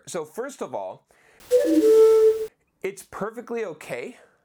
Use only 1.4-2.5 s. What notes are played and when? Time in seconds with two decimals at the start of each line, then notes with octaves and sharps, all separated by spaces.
1.51 B4
1.59 D5
1.66 E4
1.73 D#4
1.81 A4